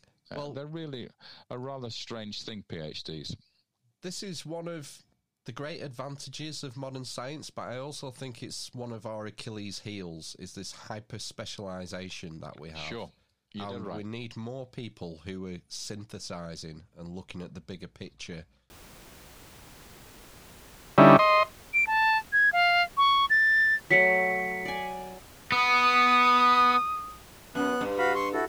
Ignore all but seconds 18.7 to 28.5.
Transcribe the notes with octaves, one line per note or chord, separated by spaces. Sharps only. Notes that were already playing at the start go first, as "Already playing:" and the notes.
D3 G3 C#4 D#4 E4
D#5 C6
D7
A5
G#6
F5
C#6
A6
F#3 A3 B6 C#7
D5 G#5
B3 D#6
F#2 B3 F#6
G2
F#4 F5 B5
C6 C#6
E4 F#4 A4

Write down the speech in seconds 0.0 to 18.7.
Uh, well, they're really a rather strange thing. PhDs. This is one of the great advantages of modern science, but I also think it's one of our Achilles' heels. Is this hyper specialization that we have? Sure. You oh, and right. we need more people who are synthesizing and looking at the bigger picture